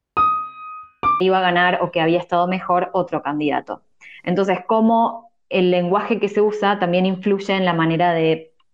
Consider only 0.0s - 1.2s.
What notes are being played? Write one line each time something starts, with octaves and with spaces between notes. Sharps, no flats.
D#6
D6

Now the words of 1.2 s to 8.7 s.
iba a ganar o que había estado mejor otro candidato. Entonces, cómo el lenguaje que se usa también influye en la manera de